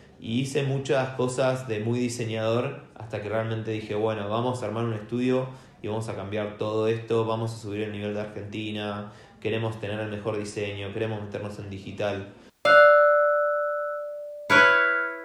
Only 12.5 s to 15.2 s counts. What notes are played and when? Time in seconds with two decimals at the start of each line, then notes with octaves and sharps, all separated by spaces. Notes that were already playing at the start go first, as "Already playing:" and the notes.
12.65 D5 F5 E6 F#6
14.50 E4 B4 C#5 F6 F#6 C#7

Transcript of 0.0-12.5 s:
y hice muchas cosas de muy diseñador hasta que realmente dije, bueno, vamos a armar un estudio y vamos a cambiar todo esto, vamos a subir el nivel de Argentina, queremos tener el mejor diseño, queremos meternos en digital